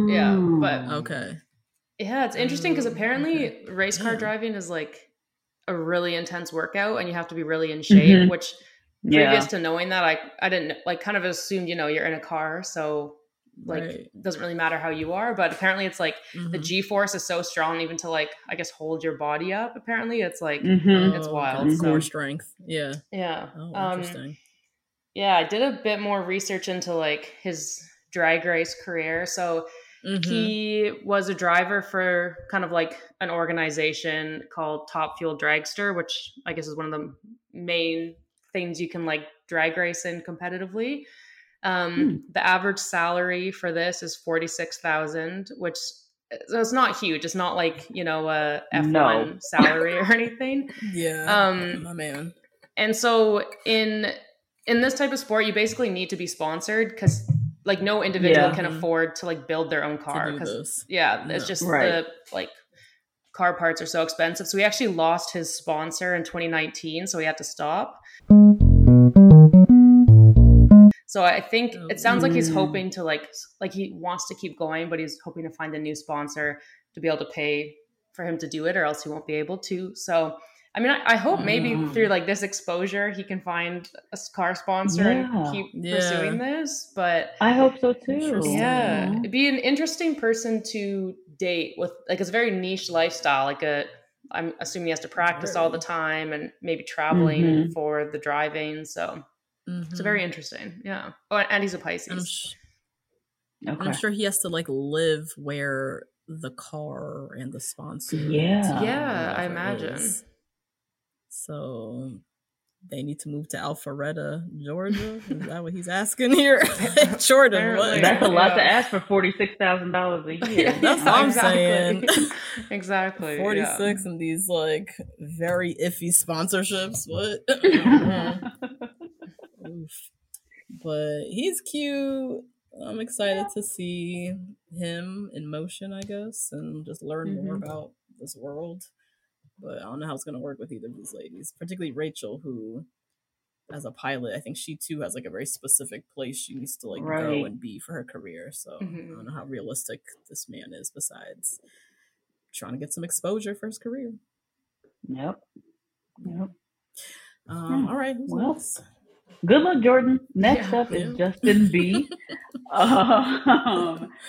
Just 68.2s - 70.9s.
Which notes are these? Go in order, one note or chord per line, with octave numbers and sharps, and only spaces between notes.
G#3
F1
B2
G3
D#3
F#3
B3
A2
A#1
G#3